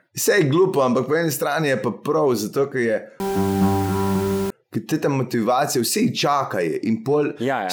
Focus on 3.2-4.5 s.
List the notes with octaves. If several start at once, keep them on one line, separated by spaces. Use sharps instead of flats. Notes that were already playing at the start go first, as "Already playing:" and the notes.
Already playing: G3 G5
G2
G2
G3
G3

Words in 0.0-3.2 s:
Vse je glupo, ampak po eni strani je pa prav, zato ker je.